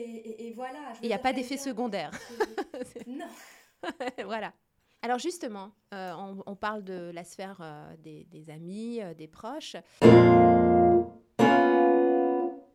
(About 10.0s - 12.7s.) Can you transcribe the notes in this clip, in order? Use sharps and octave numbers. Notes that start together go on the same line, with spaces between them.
F2 A#2 G#3 A#3 F4
A#3 B3 C#4 F4